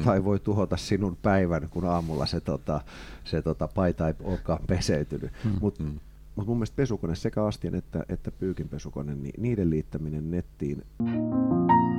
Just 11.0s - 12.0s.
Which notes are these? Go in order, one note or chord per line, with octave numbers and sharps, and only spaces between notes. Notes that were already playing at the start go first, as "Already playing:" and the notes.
Already playing: A#2
D#4
C4
F3
A#2 A#5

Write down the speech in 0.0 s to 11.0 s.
Tai voi tuhota sinun päivän, kun aamulla se, tota, se tota, paita ei olekaan peseytynyt. Mm. Mutta Mm. mut mun mielestä pesukone, sekä astien että, että pyykinpesukone, niin niiden liittäminen nettiin,